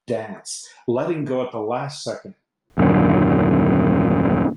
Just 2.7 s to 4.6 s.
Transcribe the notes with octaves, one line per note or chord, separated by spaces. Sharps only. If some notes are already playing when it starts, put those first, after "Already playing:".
D#1 F#2 D3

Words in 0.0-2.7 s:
dance, letting go at the last second.